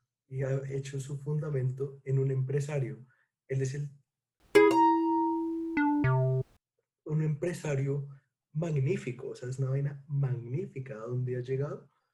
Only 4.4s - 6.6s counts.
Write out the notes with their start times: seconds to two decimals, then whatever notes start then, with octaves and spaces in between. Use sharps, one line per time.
4.55 E4 G#4
4.71 A#5
5.77 D4
6.04 C3